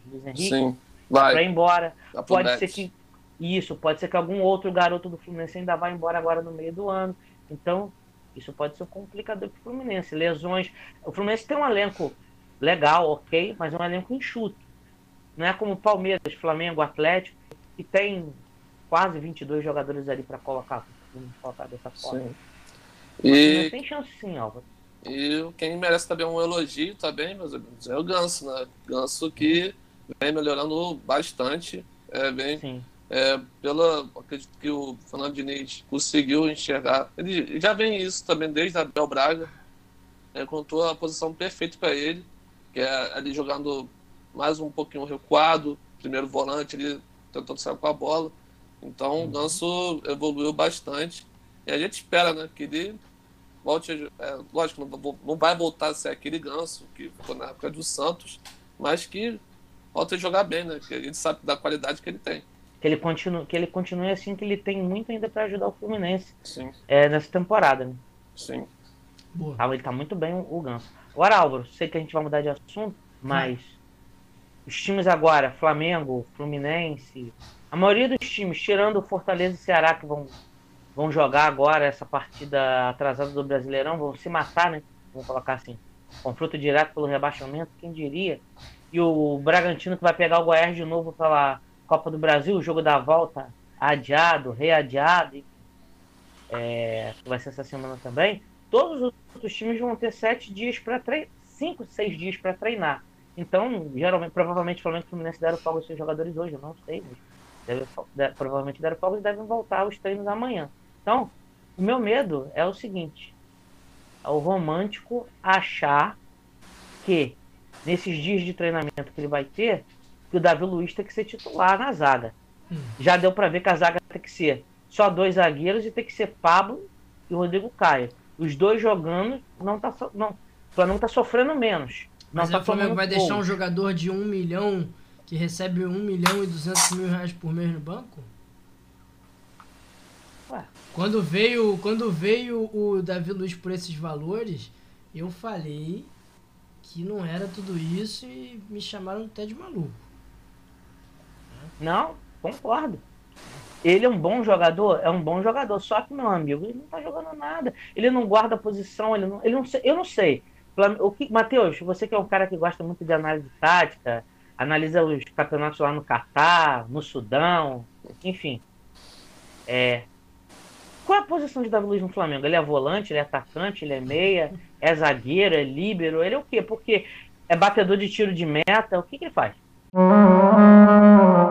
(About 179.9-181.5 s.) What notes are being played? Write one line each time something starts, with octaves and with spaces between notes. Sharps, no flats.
F#3
G#3
F#3
G3
A3
G#3
G#3
G#3
G3
F#3
F3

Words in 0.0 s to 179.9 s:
Luiz Henrique? sim, Vai vai. embora. Pro Pode Betis. ser que. Isso, pode ser que algum outro garoto do Fluminense ainda vá embora agora no meio do ano. Então, isso pode ser um complicador para o Fluminense. Lesões. O Fluminense tem um elenco legal, ok, mas é um elenco enxuto. Não é como o Palmeiras, Flamengo, Atlético, que tem quase 22 jogadores ali para colocar. Colocar dessa forma. E, tem chance sim, Álvaro. e quem merece também um elogio também, meus amigos, é o Ganso, né? Ganso que vem melhorando bastante. É, vem Sim. É, pela acredito que o Fernando Diniz conseguiu enxergar. Ele já vem isso também desde Abel Braga. É, encontrou a posição perfeita para ele, que é ali jogando mais um pouquinho recuado, primeiro volante, ele tentando sair com a bola. Então o Ganso evoluiu bastante. E a gente espera né, que ele volte. a- É, lógico, não, não vai voltar a ser aquele Ganso que ficou na época do Santos, mas que volte a jogar bem, né? Que a gente sabe da qualidade que ele tem. Que ele, continue, que ele continue assim, que ele tem muito ainda para ajudar o Fluminense Sim, é, nessa temporada. Né? sim. Boa. Tá, ele tá muito bem o, o Ganso. Agora, Álvaro, sei que a gente vai mudar de assunto, mas os times agora, Flamengo, Fluminense, a maioria dos times, tirando o Fortaleza e Ceará, que vão, vão jogar agora essa partida atrasada do Brasileirão, vão se matar, né? Vamos colocar assim. Confronto direto pelo rebaixamento, quem diria? E o Bragantino que vai pegar o Goiás de novo pela Copa do Brasil, o jogo da volta adiado, readiado, é, que vai ser essa semana também, todos os outros times vão ter sete dias para treinar, cinco, seis dias para treinar. Então, geralmente, provavelmente, o Flamengo e Fluminense deram folga aos seus jogadores hoje, eu não sei, mas deve, provavelmente deram folga e devem voltar aos treinos amanhã. Então, o meu medo é o seguinte: é o romântico achar que nesses dias de treinamento que ele vai ter, que o Davi Luiz tem que ser titular na zaga. Hum. Já deu para ver que a zaga tem que ser só dois zagueiros e tem que ser Pablo e Rodrigo Caio. Os dois jogando, não tá, não, o Flamengo tá sofrendo menos. Mas tá o Flamengo vai deixar um jogador de um milhão que recebe um milhão e duzentos mil reais por mês no banco? Ué. Quando veio, quando veio o Davi Luiz por esses valores, eu falei que não era tudo isso e me chamaram até de maluco. Não, concordo. Ele é um bom jogador? É um bom jogador, só que, meu amigo, ele não tá jogando nada. Ele não guarda posição, ele não, ele não eu não sei. O que, Matheus, você que é um cara que gosta muito de análise tática, analisa os campeonatos lá no Catar, no Sudão, enfim. É, qual é a posição de Davi Luiz no Flamengo? Ele é volante, ele é atacante, ele é meia, é zagueiro, é líbero, ele é o quê? Porque é batedor de tiro de meta, o que, que ele faz?